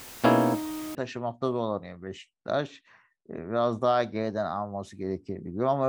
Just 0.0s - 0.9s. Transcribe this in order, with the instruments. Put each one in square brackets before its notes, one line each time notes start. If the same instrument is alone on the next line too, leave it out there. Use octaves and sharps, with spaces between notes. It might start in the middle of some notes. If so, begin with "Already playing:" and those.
[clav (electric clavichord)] B2 A#3 C#4 E4 G#4 [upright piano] D#4